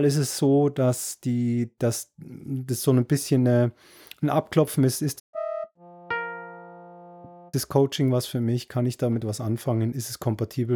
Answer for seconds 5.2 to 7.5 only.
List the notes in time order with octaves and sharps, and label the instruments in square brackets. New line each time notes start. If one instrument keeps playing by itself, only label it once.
[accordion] D#5 E5
F3
[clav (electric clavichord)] A#4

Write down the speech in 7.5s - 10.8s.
das Coaching was für mich? Kann ich damit was anfangen? Ist es kompatibel